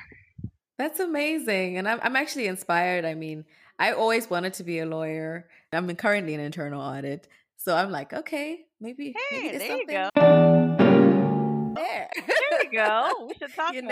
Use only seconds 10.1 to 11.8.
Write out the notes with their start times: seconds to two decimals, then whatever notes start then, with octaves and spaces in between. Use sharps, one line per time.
10.17 E2 D4
10.79 A2 C#3 G3 A#3 C#4 F4
11.11 D2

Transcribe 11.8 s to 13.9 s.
there. There you go. We should talk you more.